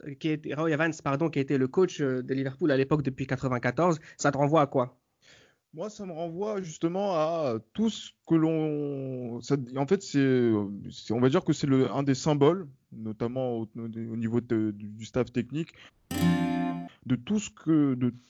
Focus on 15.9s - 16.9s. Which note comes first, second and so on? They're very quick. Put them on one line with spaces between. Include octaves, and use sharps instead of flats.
C4 D4 F4 F3